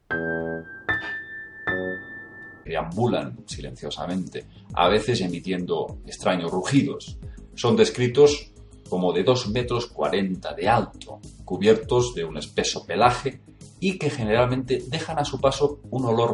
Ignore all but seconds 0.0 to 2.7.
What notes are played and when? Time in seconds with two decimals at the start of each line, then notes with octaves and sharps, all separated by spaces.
0.11 E2 G6
0.89 A6
1.67 F#2 A6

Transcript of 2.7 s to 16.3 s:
deambulan silenciosamente, a veces emitiendo extraños rugidos. Son descritos como de 2 metros 40 de alto, cubiertos de un espeso pelaje y que generalmente dejan a su paso un olor